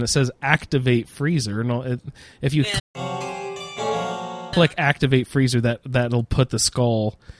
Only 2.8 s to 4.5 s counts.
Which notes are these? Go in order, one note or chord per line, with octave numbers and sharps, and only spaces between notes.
C3 F3 F#3
G4 C5 G#5
D5 D6
A#2 G#3 A3 C#4
F3 F#3 A#3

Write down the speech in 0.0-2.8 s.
it says "activate freezer." And it, if you Yeah.